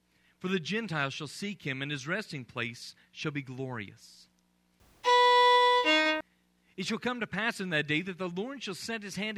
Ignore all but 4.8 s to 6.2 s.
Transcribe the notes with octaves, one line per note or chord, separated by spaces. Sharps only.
B4
D#4